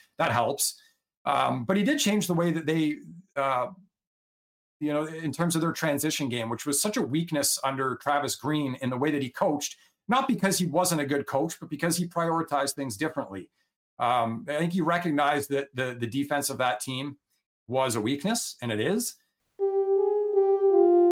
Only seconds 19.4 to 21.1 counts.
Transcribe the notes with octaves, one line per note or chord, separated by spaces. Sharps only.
G4
G#4
G4
F4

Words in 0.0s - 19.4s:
That helps. Um, but he did change the way that they, uh, you know, in terms of their transition game, which was such a weakness under Travis Green in the way that he coached, not because he wasn't a good coach, but because he prioritized things differently. Um, I think he recognized that the, the defense of that team was a weakness, and it is.